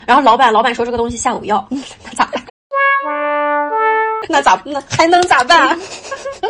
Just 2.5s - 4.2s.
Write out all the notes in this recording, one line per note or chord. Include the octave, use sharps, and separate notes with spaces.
C#5
D4
A4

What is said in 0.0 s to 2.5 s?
然后老板老板说这个东西下午要， 那咋办？